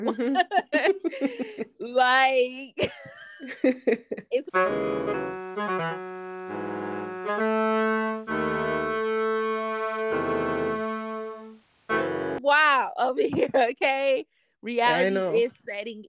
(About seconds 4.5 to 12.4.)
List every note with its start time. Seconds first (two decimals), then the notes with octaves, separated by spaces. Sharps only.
4.54 F#3
4.66 D#2 C#3 E3 G#3
5.05 G#3
5.12 F#3
5.57 G#3
5.68 F#3
5.79 E3
5.90 F#3
6.47 G#2 E3
7.26 G#3
7.38 A3
8.28 D#2 D#3 A3
10.10 E2 C3 D#3
11.90 F#2 C#3 E3 A3
11.99 C4
12.08 A3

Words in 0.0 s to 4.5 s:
mm-hmm. like it's